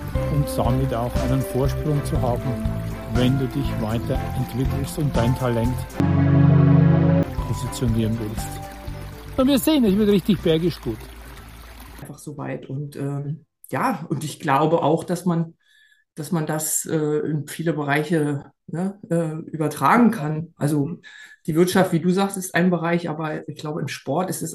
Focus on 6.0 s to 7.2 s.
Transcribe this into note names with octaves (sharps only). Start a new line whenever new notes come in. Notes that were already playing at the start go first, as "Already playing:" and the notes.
Already playing: F#2 C#3 E3 C#4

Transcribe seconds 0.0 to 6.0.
und damit auch einen Vorsprung zu haben, wenn du dich weiterentwickelst und dein Talent